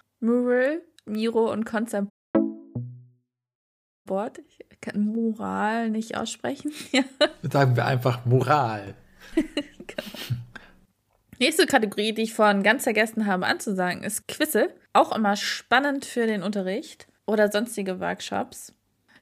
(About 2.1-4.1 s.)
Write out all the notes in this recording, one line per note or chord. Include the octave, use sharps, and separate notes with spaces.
A3 C#4 E4
B2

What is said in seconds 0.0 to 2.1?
Mural, Miro und Concept